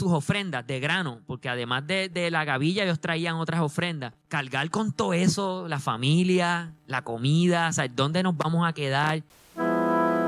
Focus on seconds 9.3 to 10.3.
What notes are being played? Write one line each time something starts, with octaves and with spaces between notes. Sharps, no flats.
F3 G#3 B3 E4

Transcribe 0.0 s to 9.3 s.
ofrendas de grano, porque además de, la gavilla ellos traían otras ofrendas. Cargar con todo eso, la familia, la comida, o dónde nos vamos a quedar.